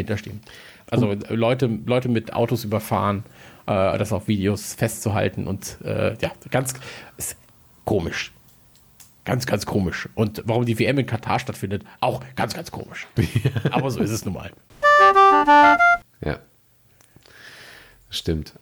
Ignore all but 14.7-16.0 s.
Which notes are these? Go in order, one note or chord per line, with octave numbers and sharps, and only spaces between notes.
D5
G4
G4
D4
D4
F5
F5